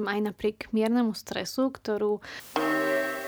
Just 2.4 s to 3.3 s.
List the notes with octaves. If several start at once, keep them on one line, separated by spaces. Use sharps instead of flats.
D#3 C4 G4 C#5 E5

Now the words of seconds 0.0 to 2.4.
aj napriek miernemu stresu, ktorú